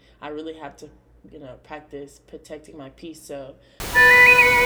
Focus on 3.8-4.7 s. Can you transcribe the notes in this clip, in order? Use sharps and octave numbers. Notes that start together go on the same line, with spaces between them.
B4 A6
B6
D#7
D#7
C#7